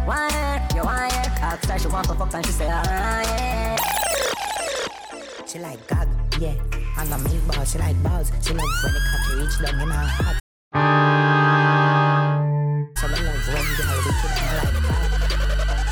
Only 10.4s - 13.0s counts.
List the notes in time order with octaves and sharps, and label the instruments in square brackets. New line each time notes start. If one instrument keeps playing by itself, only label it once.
[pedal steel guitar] D3 [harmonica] D#3 G4 G#4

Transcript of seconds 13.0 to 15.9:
So I love when the girl wicked and I like that.